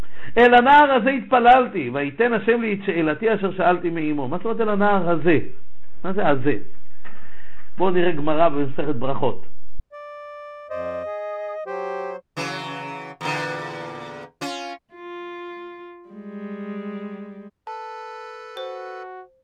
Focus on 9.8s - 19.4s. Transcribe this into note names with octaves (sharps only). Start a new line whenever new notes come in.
D5
F2 C5 D5 D#5
G#4
F#3 G4 C5
C#3 E3 F#3
E2 A#2 D3
C#4 F4
F4
G3 G#3
A4 B4 A5
F#4 C5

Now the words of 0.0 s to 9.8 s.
אל הנער הזה התפללתי, ויתן השם לי את שאלתי אשר שאלתי מאמו. מה זאת אומרת אל הנער הזה? מה זה הזה? בואו נראה גמרא במסכת ברכות.